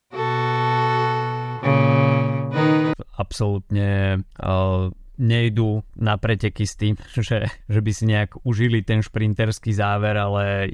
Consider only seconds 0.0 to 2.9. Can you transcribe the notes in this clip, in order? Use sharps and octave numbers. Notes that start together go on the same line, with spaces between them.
B2 F#4 A4
A#2 C#3
D#3 D#4 B4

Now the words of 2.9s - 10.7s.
absolútne nejdú na preteky s tým, že, že by si nejak užili ten šprinterský záver, ale